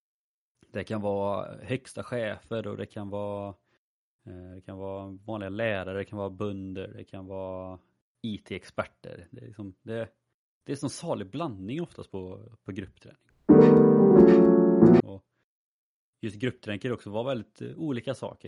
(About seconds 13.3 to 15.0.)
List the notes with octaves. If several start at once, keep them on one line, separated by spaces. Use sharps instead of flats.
D#3 G3 A3 B3 A4
A#4
A3 A4
G3 G4
F#4
F3 F#3 A3 C#4 F4
A#2 F3 F#3 B3 E4 F4